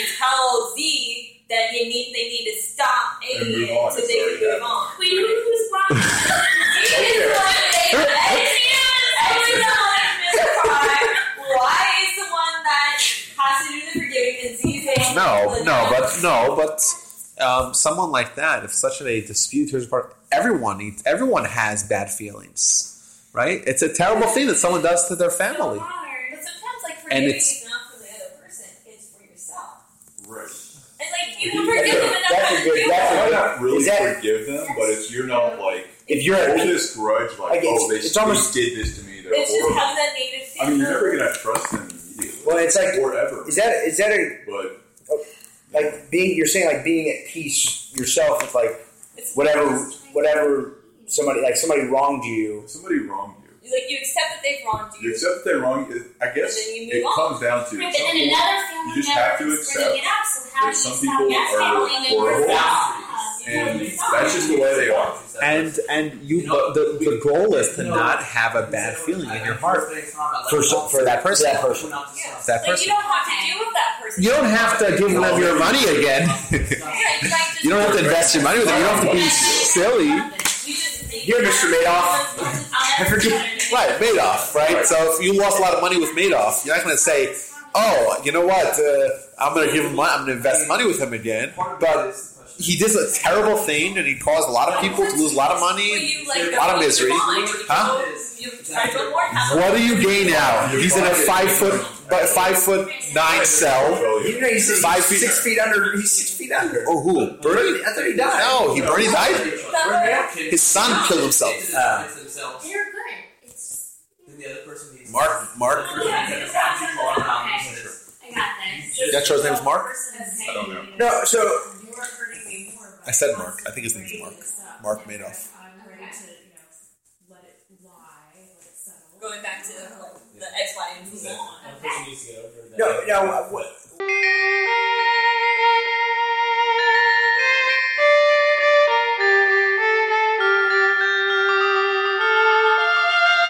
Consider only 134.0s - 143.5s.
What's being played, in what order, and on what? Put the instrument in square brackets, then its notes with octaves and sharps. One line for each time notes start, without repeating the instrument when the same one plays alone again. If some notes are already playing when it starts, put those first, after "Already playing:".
Already playing: [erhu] G4
[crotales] C7 D#7
A#6 D7
[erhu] G4 [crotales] A#6
[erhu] A#4 [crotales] C7
[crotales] A#6
A#6
C7
[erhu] A#4
A#4
[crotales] A6
A#6
A#6
A#6
[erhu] C5 [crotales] C7 D#7
[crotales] A#6 D7
[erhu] D5 [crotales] C7
[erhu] D5
A#4
[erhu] G4 [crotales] A6
[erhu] G4
A4
A4
[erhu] G4 [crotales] F6
[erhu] G4 [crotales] A6
[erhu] G4 [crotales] G6
[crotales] F6
D6
D#6
D6
D#6
[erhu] A4 [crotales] F6
[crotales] F6
D#6
F6
[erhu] F5 [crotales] F6
[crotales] D6
F6
G6